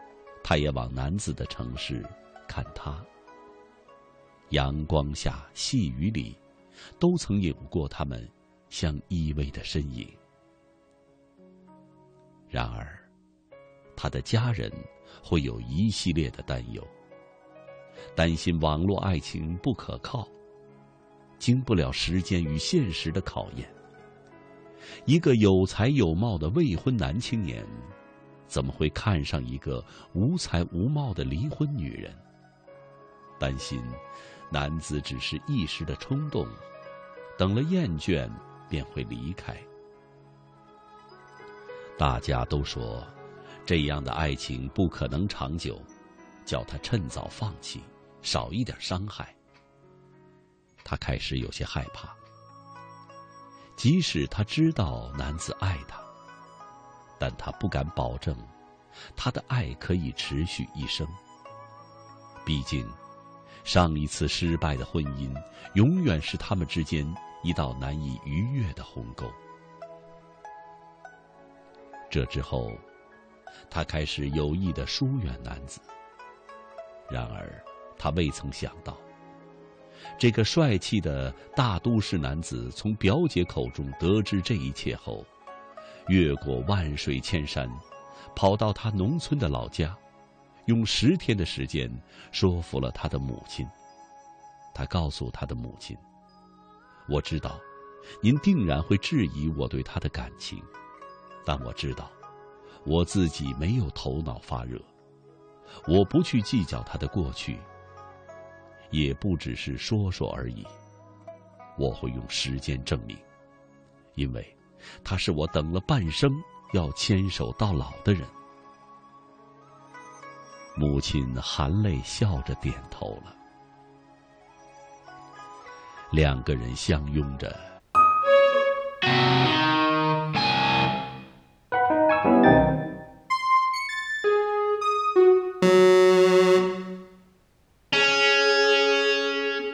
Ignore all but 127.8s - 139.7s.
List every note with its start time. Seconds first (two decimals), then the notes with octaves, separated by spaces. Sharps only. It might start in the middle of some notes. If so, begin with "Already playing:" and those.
127.95 D#6
128.26 C#5
129.03 C3 F#4
129.43 D#3
130.35 C2 G#5
131.72 B4 F#5 B5
131.90 D#4
132.09 G#5 C#6 E6
132.24 G3 B3 C#4 E4
132.44 B1 D#3 C4 D#4 G5 A6
133.30 C6
133.73 C#7
133.89 A6
134.24 G#4
134.81 D#6
135.16 F#4
135.62 F#3
137.93 C#4 G#4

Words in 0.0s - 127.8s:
他也往男子的城市看他。阳光下，细雨里，都曾有过他们相依偎的身影。然而，他的家人会有一系列的担忧，担心网络爱情不可靠，经不了时间与现实的考验。一个有才有貌的未婚男青年。怎么会看上一个无才无貌的离婚女人？担心男子只是一时的冲动，等了厌倦便会离开。大家都说这样的爱情不可能长久，叫他趁早放弃，少一点伤害。他开始有些害怕，即使他知道男子爱他。但他不敢保证，他的爱可以持续一生。毕竟，上一次失败的婚姻，永远是他们之间一道难以逾越的鸿沟。这之后，他开始有意的疏远男子。然而，他未曾想到，这个帅气的大都市男子从表姐口中得知这一切后。越过万水千山，跑到他农村的老家，用十天的时间说服了他的母亲。他告诉他的母亲：“我知道，您定然会质疑我对他的感情，但我知道，我自己没有头脑发热，我不去计较他的过去，也不只是说说而已。我会用时间证明，因为。”他是我等了半生要牵手到老的人。母亲含泪笑着点头了。两个人相拥着，